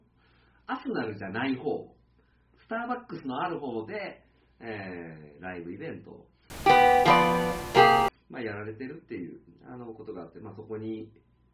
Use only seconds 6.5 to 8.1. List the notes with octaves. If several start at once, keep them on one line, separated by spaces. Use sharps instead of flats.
B3 G4
F3 B3 D5
C3 A#3 G4 G#4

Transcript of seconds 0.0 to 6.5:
アスナルじゃない方、スターバックスのある方で、えーライブイベントを、